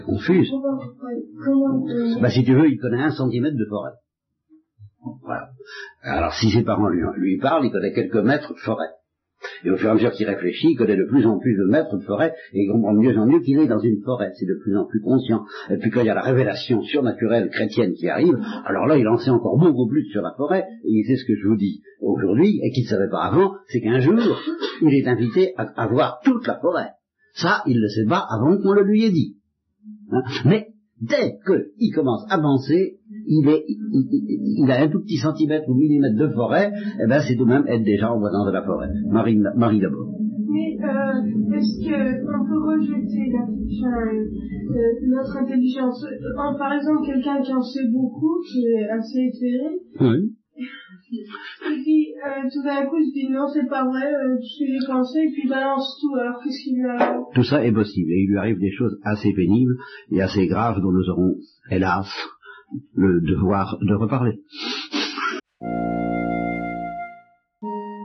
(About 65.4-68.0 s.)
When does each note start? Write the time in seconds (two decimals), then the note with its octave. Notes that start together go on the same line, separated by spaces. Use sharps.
65.61 A#1 F5
67.63 G#3 A#5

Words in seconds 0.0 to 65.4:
confuse. Comment, euh... bah, si tu veux, il connaît un centimètre de forêt. Voilà. Alors si ses parents lui, lui parlent, il connaît quelques mètres de forêt. Et au fur et à mesure qu'il réfléchit, il connaît de plus en plus de maîtres de forêt, et il comprend mieux en mieux qu'il est dans une forêt. C'est de plus en plus conscient. Et puis quand il y a la révélation surnaturelle chrétienne qui arrive, alors là, il en sait encore beaucoup plus sur la forêt, et il sait ce que je vous dis aujourd'hui, et qu'il ne savait pas avant, c'est qu'un jour, il est invité à, voir toute la forêt. Ça, il ne le sait pas avant qu'on le lui ait dit. Hein. Mais dès qu'il commence à avancer, il, est, il, a un tout petit centimètre ou millimètre de forêt, et eh ben c'est tout de même être déjà en voisin de la forêt. Marie, Marie d'abord. Mais euh, est-ce qu'on peut rejeter la, euh, notre intelligence? Par exemple, quelqu'un qui en sait beaucoup, qui est assez éclairé, oui. Et puis, euh, tout d'un coup, il se dit non, c'est pas vrai, euh, tout ce que j'ai pensé, et puis balance tout, alors qu'est-ce qui lui arrive Tout ça est possible, et il lui arrive des choses assez pénibles et assez graves dont nous aurons, hélas, le devoir de reparler.